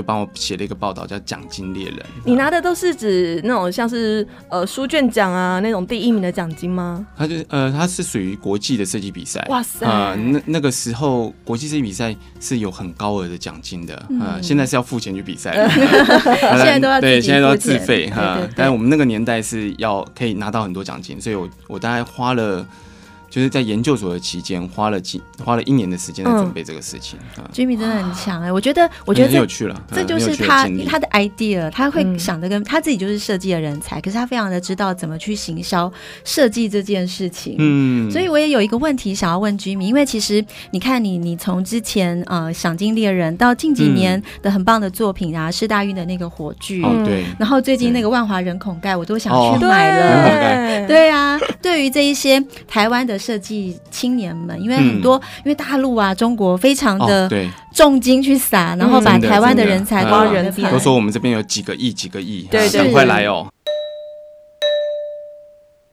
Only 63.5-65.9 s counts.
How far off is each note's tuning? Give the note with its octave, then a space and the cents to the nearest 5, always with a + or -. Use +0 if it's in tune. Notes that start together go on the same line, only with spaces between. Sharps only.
D5 +35
D5 +10